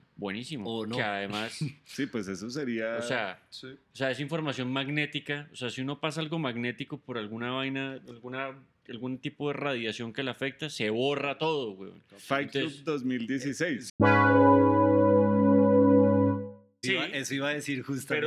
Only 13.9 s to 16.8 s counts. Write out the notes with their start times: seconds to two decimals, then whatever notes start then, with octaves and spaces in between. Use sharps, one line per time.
14.00 G#2 C#4 B4